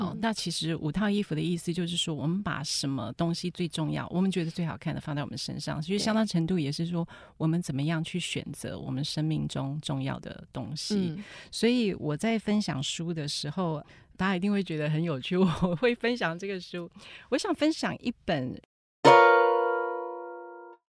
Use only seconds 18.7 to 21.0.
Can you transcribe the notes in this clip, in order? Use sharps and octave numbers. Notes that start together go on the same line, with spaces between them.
F4 A#4 B4 C#5 D5 F5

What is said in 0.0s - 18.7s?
嗯、那其实五套衣服的意思就是说，我们把什么东西最重要，我们觉得最好看的放在我们身上，其实相当程度也是说，我们怎么样去选择我们生命中重要的东西。嗯、所以我在分享书的时候，大家一定会觉得很有趣。我会分享这个书，我想分享一本。